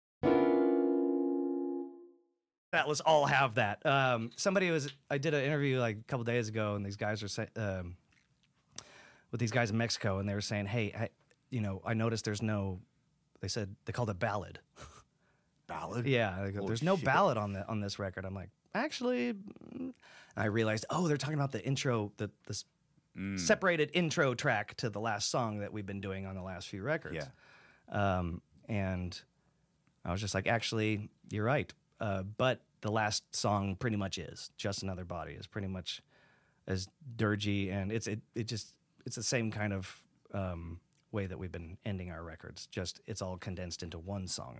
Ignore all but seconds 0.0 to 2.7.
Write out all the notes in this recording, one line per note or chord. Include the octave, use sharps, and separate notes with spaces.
B3 C#4 D4 E4 F4 A#4